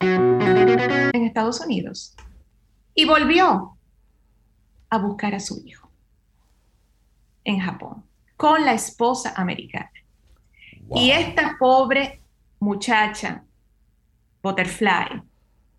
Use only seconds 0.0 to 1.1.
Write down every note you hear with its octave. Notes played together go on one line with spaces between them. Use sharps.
F#3 F#4
B2
B2
G#3
F#3 F#4
G#3
F#4
A#3
B3 F#4
B2 C#4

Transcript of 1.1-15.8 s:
en Estados Unidos. Y volvió a buscar a su hijo en Japón con la esposa americana. Y esta pobre muchacha, Butterfly,